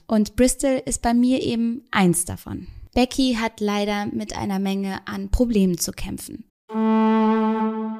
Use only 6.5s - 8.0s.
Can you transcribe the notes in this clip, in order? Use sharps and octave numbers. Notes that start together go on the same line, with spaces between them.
A3